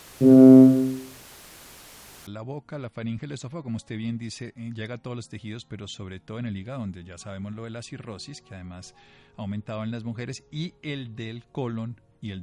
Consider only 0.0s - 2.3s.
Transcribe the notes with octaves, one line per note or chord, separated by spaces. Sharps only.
C3